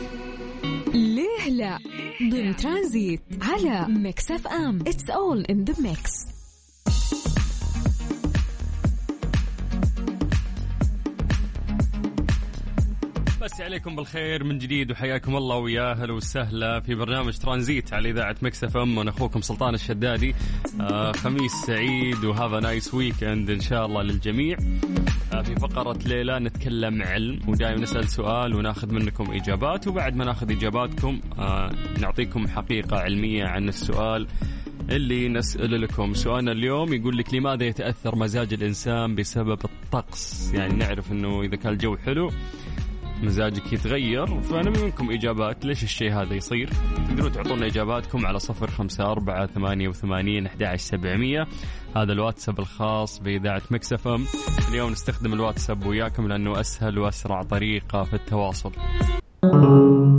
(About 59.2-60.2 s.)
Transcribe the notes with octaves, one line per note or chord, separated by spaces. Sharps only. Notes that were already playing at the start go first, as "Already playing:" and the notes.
F#3
D3
C#3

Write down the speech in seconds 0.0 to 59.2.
ليه لا؟ ضمن ترانزيت على ميكس اف ام. it's all in the mix مسي عليكم بالخير من جديد وحياكم الله ويا أهلا وسهلا في برنامج ترانزيت على إذاعة مكس اف ام وأنا أخوكم سلطان الشدادي. آه خميس سعيد وهذا nice weekend إن شاء الله للجميع. آه في فقرة ليلة نتكلم علم ودائما نسأل سؤال وناخذ منكم إجابات وبعد ما ناخذ إجاباتكم آه نعطيكم حقيقة علمية عن السؤال اللي نسأل لكم. سؤالنا اليوم يقول لك لماذا يتأثر مزاج الإنسان بسبب الطقس؟ يعني نعرف أنه إذا كان الجو حلو مزاجك يتغير فأنا منكم إجابات ليش الشيء هذا يصير؟ تقدرون تعطونا إجاباتكم على صفر خمسة أربعة ثمانية وثمانين أحد سبعمية. هذا الواتساب الخاص بإذاعة مكسف أم. اليوم نستخدم الواتساب وياكم لأنه أسهل وأسرع طريقة في التواصل.